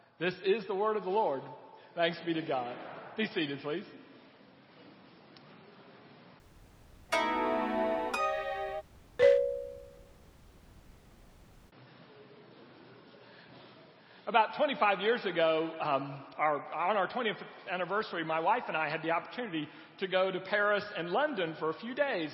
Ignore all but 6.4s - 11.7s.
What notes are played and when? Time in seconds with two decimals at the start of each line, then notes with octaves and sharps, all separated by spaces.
7.12 A3 B3 D#4 E4 F#4 E5
8.14 G4 C#5 D#5 D#6
9.19 B4 C#5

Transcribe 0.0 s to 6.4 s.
This is the word of the Lord. Thanks be to God. Be seated, please.